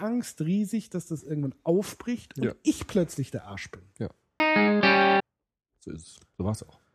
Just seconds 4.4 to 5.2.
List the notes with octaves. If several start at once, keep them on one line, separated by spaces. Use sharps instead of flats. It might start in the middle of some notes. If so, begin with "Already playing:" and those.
Already playing: D#4
G#3
G3 C#4 G4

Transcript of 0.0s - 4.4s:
Angst riesig, dass das irgendwann aufbricht und Ja. ich plötzlich der Arsch bin.